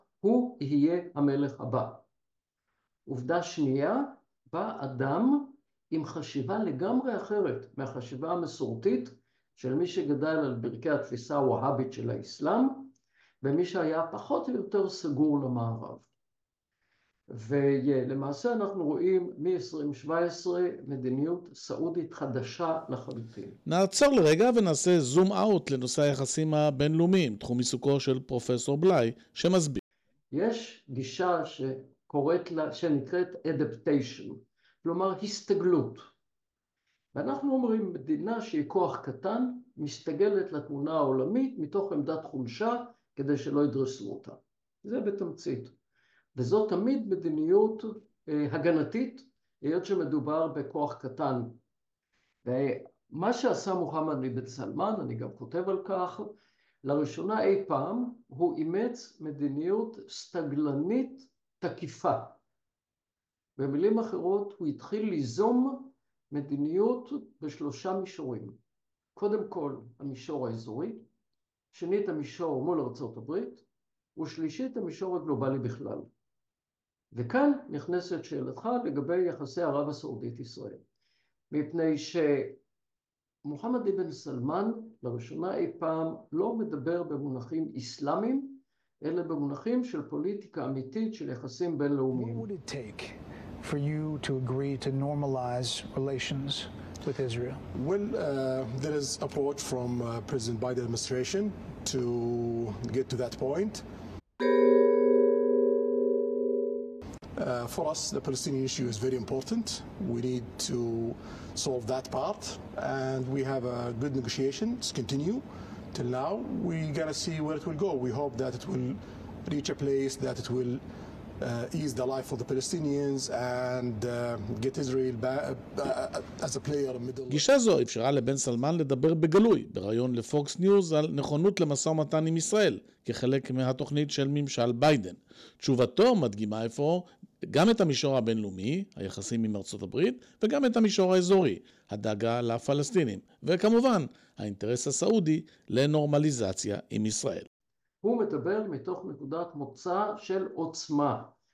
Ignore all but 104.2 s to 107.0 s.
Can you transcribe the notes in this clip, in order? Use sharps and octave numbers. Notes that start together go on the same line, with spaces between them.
B3 G4 G#4 A#4 C5 C#5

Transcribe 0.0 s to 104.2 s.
הוא יהיה המלך הבא. עובדה שנייה, בא אדם עם חשיבה לגמרי אחרת מהחשיבה המסורתית של מי שגדל על ברכי התפיסה הווהאבית של האסלאם, ומי שהיה פחות או יותר סגור למערב. ולמעשה אנחנו רואים מ-2017 מדיניות סעודית חדשה לחלוטין. נעצור לרגע ונעשה זום אאוט לנושא היחסים הבינלאומיים, תחום עיסוקו של פרופסור בליי, שמסביר. יש גישה שקוראת לה, שנקראת adaptation, כלומר הסתגלות. ואנחנו אומרים מדינה שהיא כוח קטן, מסתגלת לתמונה העולמית מתוך עמדת חולשה כדי שלא ידרסו אותה. זה בתמצית. וזאת תמיד מדיניות אה, הגנתית, היות שמדובר בכוח קטן. ומה שעשה מוחמד אבן סלמן, אני גם כותב על כך, לראשונה אי פעם הוא אימץ מדיניות סטגלנית תקיפה. במילים אחרות, הוא התחיל ליזום מדיניות בשלושה מישורים. קודם כל, המישור האזורי, שנית, המישור מול ארצות הברית, ושלישית, המישור הגלובלי בכלל. וכאן נכנסת שאלתך לגבי יחסי ערב הסעודית-ישראל. מפני שמוחמד אבן סלמן לראשונה אי פעם לא מדבר במונחים אסלאמיים, אלא במונחים של פוליטיקה אמיתית של יחסים בינלאומיים. for you to agree to normalize relations with Israel? Well, uh, there is approach from uh, President Biden administration to get to that point.